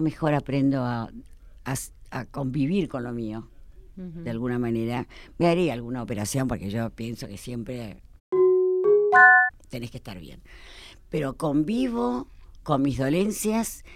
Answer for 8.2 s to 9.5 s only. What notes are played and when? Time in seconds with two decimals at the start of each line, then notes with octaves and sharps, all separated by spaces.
8.32 F#4
8.84 G#4
9.12 F#5 C6 F#6 A6